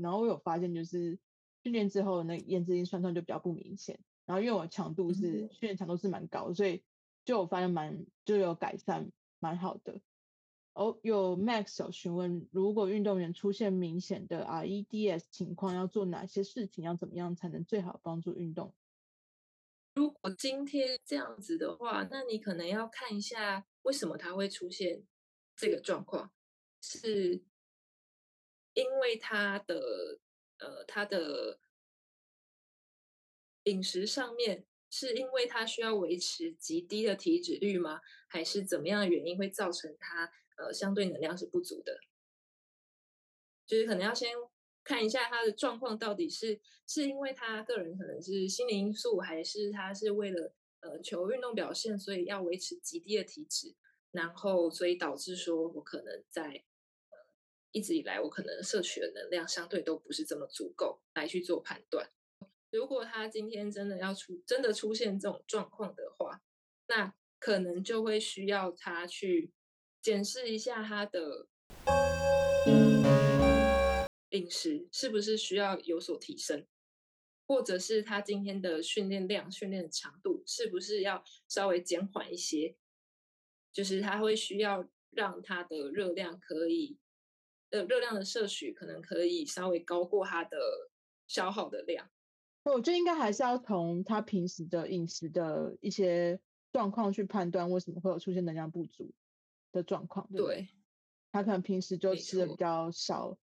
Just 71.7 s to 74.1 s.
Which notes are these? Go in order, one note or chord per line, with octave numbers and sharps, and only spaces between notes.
E2 C5 C#5 G#5
D3 G#3 A3 C#4
C#3 G#3 C#5
C2 C#5 G5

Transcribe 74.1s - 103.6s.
饮食是不是需要有所提升，或者是他今天的训练量、训练的强度是不是要稍微减缓一些，就是他会需要。让他的热量可以，呃，热量的摄取可能可以稍微高过它的消耗的量。我觉得应该还是要从他平时的饮食的一些状况去判断，为什么会有出现能量不足的状况。对，对，他可能平时就吃的比较少，